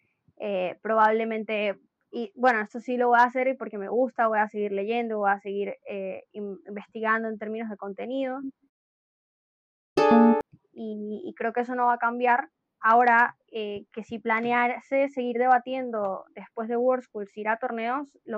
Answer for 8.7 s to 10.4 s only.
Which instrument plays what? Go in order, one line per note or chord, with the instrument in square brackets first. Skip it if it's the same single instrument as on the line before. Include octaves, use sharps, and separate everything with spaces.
[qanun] D4 G#4 A4
[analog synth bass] A#3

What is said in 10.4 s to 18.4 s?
y, creo que eso no va a cambiar. Ahora, eh, que si planearse seguir debatiendo después de World Schools, ir a torneos, lo